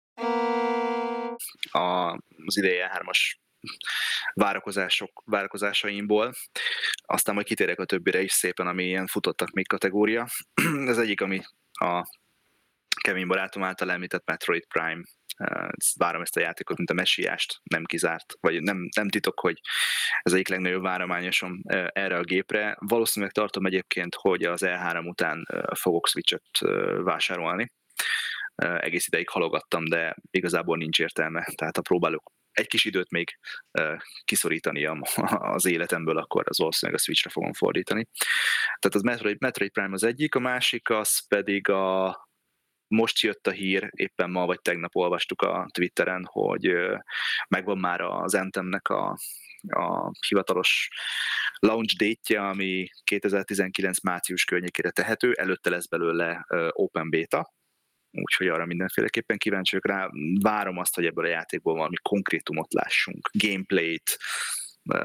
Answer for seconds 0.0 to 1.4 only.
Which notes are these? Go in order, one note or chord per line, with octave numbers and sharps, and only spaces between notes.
A#3 B3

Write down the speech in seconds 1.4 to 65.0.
A, az ideje hármas várakozások, várakozásaimból. Aztán majd kitérek a többire is szépen, ami ilyen futottak még kategória. Ez egyik, ami a Kevin barátom által említett Metroid Prime várom ezt a játékot, mint a messiást, nem kizárt, vagy nem, nem titok, hogy ez egyik legnagyobb várományosom erre a gépre. Valószínűleg tartom egyébként, hogy az E3 után fogok Switch-et vásárolni. Egész ideig halogattam, de igazából nincs értelme, tehát a próbálok egy kis időt még kiszorítani az életemből, akkor az valószínűleg a Switchre fogom fordítani. Tehát az Metroid, Metroid Prime az egyik, a másik az pedig a most jött a hír, éppen ma vagy tegnap olvastuk a Twitteren, hogy megvan már az Anthemnek a, a hivatalos launch date ami 2019 március környékére tehető, előtte lesz belőle open beta, úgyhogy arra mindenféleképpen kíváncsi vagyok rá. Várom azt, hogy ebből a játékból valami konkrétumot lássunk, gameplayt,